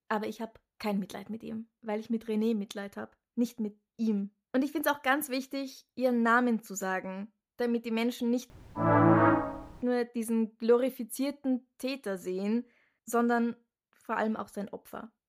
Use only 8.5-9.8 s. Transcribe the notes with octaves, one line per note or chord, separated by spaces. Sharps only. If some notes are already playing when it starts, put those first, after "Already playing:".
A2 E3 D4 E4
C#4 D#4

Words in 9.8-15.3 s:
nur diesen glorifizierten Täter sehen, sondern vor allem auch sein Opfer.